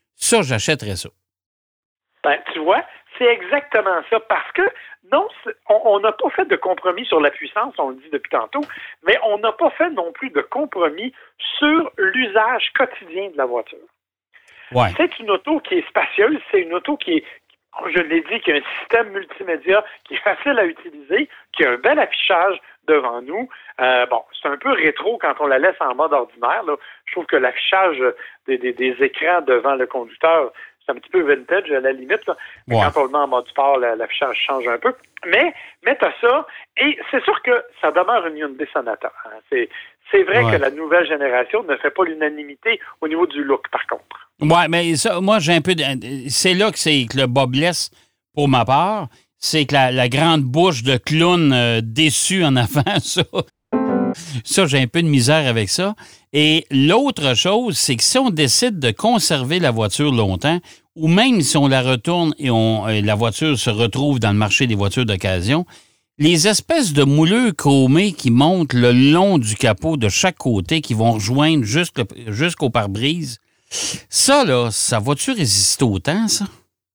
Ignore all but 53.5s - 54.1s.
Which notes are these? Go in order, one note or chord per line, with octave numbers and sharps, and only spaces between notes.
A3 C4
G3 B3